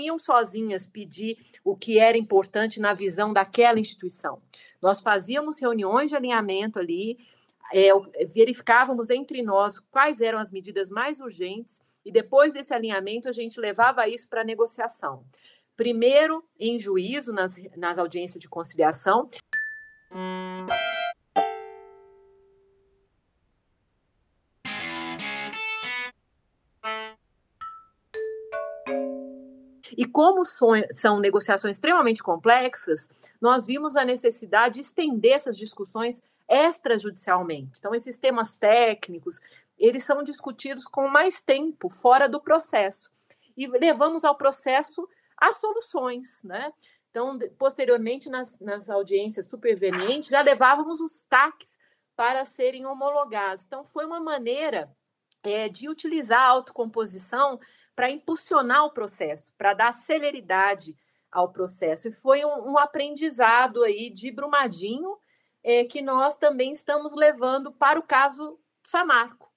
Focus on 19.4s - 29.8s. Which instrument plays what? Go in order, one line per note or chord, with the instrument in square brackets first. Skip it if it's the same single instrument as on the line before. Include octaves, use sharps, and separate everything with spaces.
[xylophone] A6
[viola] F#3
[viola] E5 G5 [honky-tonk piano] F5
[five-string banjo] G4 A4 F5
[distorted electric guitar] G#3 C4
E2
G#3 C#4
A4
B3
[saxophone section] A3
[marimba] E6
A4
D5 E5 C#6 F#6
C4 G#4 C#5 D5 F5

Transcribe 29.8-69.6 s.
e como são, negociações extremamente complexas, nós vimos a necessidade de estender essas discussões extrajudicialmente. Então, esses temas técnicos, eles são discutidos com mais tempo fora do processo, e levamos ao processo as soluções, né? Então, posteriormente, nas, nas audiências supervenientes, já levávamos os TACs para serem homologados. Então, foi uma maneira é, de utilizar a autocomposição para impulsionar o processo, para dar celeridade ao processo. E foi um, um aprendizado aí de Brumadinho é, que nós também estamos levando para o caso Samarco,